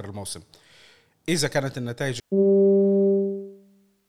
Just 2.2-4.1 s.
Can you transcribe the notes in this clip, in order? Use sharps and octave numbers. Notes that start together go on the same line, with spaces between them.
G3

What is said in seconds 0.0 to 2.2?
الموسم. إذا كانت النتائج